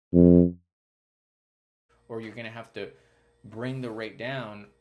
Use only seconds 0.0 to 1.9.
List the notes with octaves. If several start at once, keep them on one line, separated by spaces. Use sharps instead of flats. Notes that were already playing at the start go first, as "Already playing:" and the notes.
F2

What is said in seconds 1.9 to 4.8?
or you're going to have to bring the rate down.